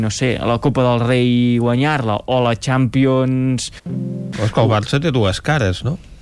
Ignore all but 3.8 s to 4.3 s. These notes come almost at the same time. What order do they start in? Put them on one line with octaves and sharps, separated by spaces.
F3 C3 G3